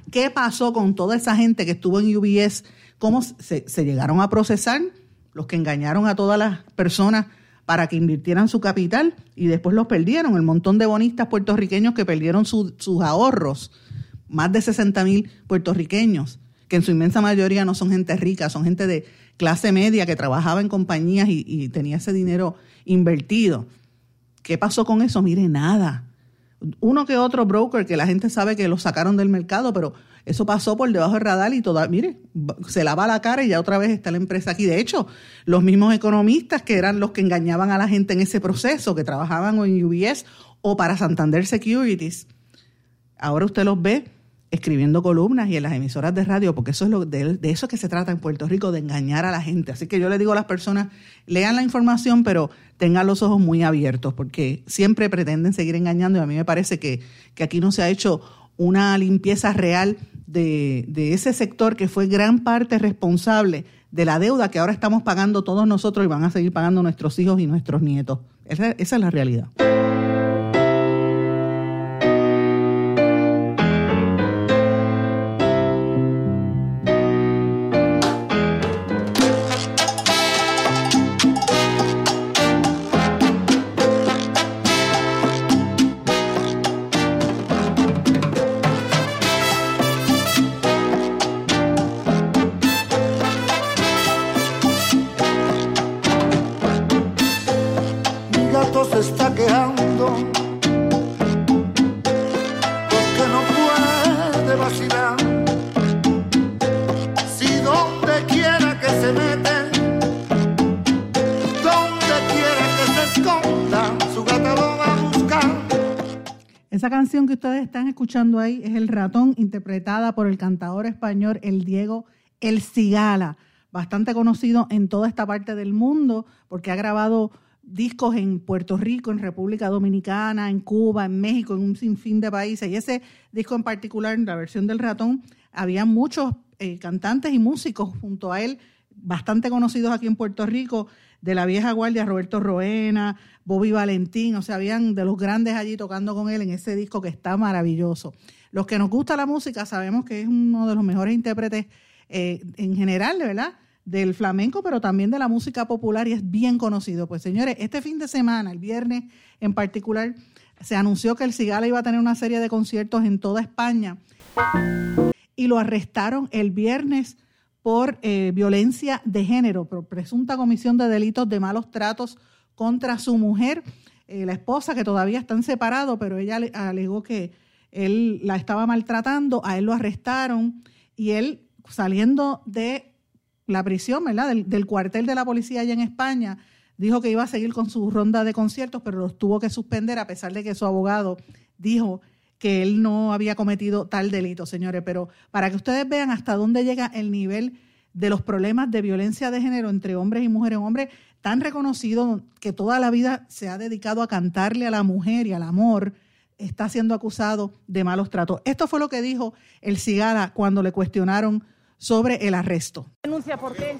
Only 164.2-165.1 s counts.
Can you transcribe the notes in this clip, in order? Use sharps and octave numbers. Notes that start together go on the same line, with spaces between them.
A#5 C#6 D#6 F#6 G6 C7
A#1 A6
D#3 A#3 F4 B4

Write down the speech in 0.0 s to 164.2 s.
¿Qué pasó con toda esa gente que estuvo en UBS? ¿Cómo se, llegaron a procesar? Los que engañaron a todas las personas para que invirtieran su capital y después los perdieron. El montón de bonistas puertorriqueños que perdieron sus ahorros, más de 60 mil puertorriqueños que en su inmensa mayoría no son gente rica, son gente de clase media que trabajaba en compañías y, tenía ese dinero invertido. ¿Qué pasó con eso? Mire, nada. Uno que otro broker que la gente sabe que lo sacaron del mercado, pero eso pasó por debajo del radar y toda, mire, se lava la cara y ya otra vez está la empresa aquí. De hecho, los mismos economistas que eran los que engañaban a la gente en ese proceso, que trabajaban en UBS o para Santander Securities, ahora usted los ve escribiendo columnas y en las emisoras de radio, porque eso es lo de, eso que se trata en Puerto Rico, de engañar a la gente. Así que yo le digo a las personas, lean la información, pero tengan los ojos muy abiertos, porque siempre pretenden seguir engañando y a mí me parece que, que aquí no se ha hecho una limpieza real de, ese sector que fue gran parte responsable de la deuda que ahora estamos pagando todos nosotros y van a seguir pagando nuestros hijos y nuestros nietos. Esa es la realidad. Ahí es El ratón, interpretada por el cantador español El Diego El Cigala, bastante conocido en toda esta parte del mundo porque ha grabado discos en Puerto Rico, en República Dominicana, en Cuba, en México, en un sinfín de países. Y ese disco en particular, la versión del ratón, había muchos eh, cantantes y músicos junto a él, bastante conocidos aquí en Puerto Rico, de la vieja guardia, Roberto Roena, Bobby Valentín, o sea, habían de los grandes allí tocando con él en ese disco que está maravilloso. Los que nos gusta la música sabemos que es uno de los mejores intérpretes eh, en general, ¿verdad? Del flamenco, pero también de la música popular y es bien conocido. Pues señores, este fin de semana, el viernes en particular, se anunció que el Cigala iba a tener una serie de conciertos en toda España